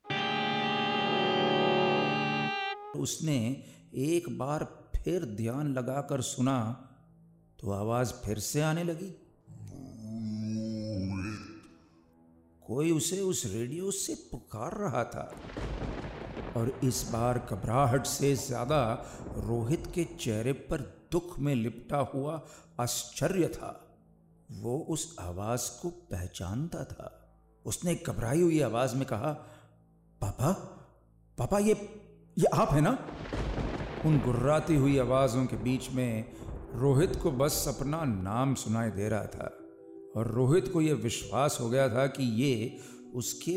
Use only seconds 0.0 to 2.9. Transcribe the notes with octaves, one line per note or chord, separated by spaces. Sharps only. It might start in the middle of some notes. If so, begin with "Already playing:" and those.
D2 A#2 G4 G#4
G2 E3 F#3